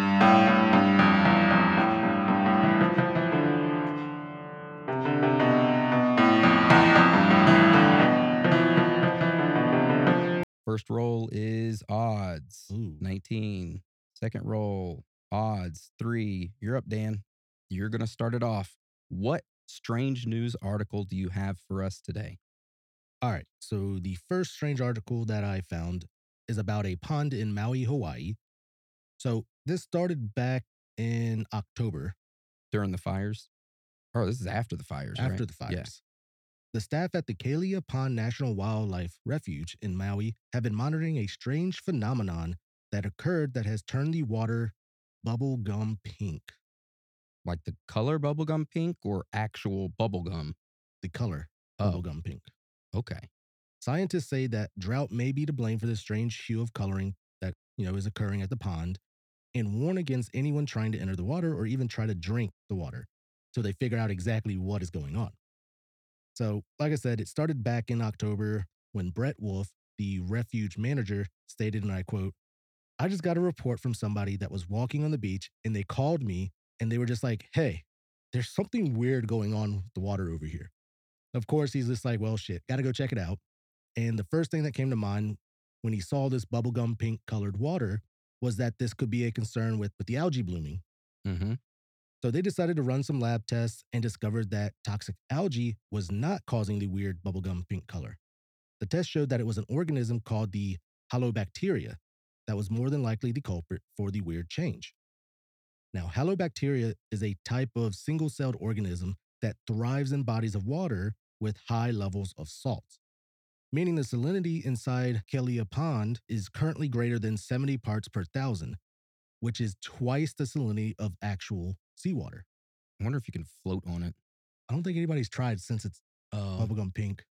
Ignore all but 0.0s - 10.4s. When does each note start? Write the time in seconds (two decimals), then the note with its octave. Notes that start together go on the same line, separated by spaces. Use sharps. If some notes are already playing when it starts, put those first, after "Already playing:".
Already playing: G2
0.21 A2
0.47 A2
0.73 G2
0.99 F2
1.25 E2
1.51 F2
1.77 A2
2.03 G2
2.28 G2
2.46 A2
2.63 E3
2.81 F3
2.98 F3
3.15 E3
3.32 D3
4.88 C3
5.05 D3
5.22 C3
5.40 B2
5.92 B2
6.18 A2
6.43 F2
6.70 E2
6.96 F2
7.13 G2
7.30 A2
7.47 E3
7.73 D3
7.99 B2
8.44 F3
8.52 E3
8.77 F3
9.03 F3
9.21 E3
9.38 D3
9.55 B2
9.72 C3
9.89 D3
10.07 F3